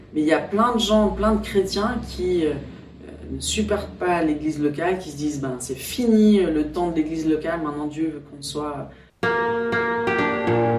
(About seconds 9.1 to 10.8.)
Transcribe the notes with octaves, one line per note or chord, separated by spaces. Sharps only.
A#3
A#3
G4
D4
A#2